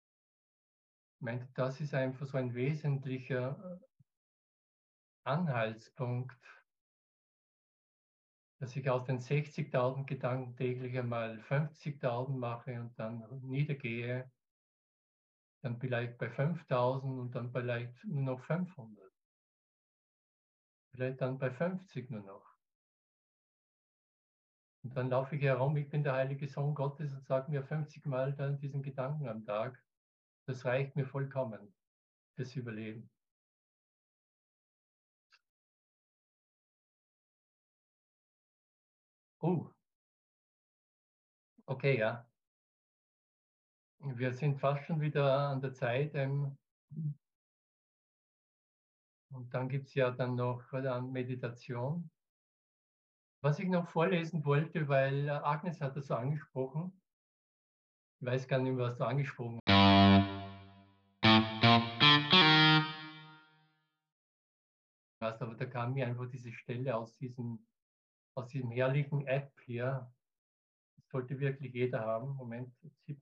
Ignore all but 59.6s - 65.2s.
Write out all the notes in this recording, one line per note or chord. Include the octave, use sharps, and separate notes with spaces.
G2
A2
A#2
D3
F#3
D#3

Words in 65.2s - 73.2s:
hast, aber da kam mir einfach diese Stelle aus diesem, aus diesem herrlichen App hier. Das sollte wirklich jeder haben. Moment, sieht